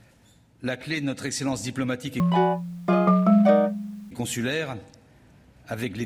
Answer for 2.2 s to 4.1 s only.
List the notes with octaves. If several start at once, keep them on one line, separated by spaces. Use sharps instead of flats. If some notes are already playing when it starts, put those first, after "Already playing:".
Already playing: F3
F#4 D5 G#5 B5
F#3 F4 G#4 D#5
F#3
G#3
D#4 A#4 D5 F#5